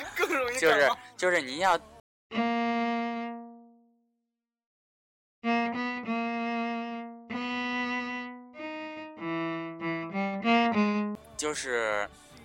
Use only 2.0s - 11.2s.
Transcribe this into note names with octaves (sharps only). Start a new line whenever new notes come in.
A#3
A#3
B3
A#3
B3
D#4
E3
E3
G3
A#3
G#3